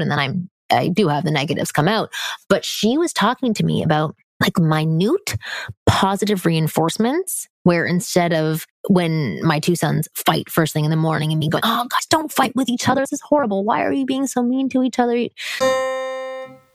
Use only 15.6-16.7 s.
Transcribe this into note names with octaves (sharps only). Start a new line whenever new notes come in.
C4